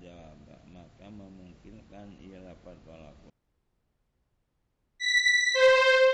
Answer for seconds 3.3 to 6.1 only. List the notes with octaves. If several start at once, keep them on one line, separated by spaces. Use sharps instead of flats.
B6
C5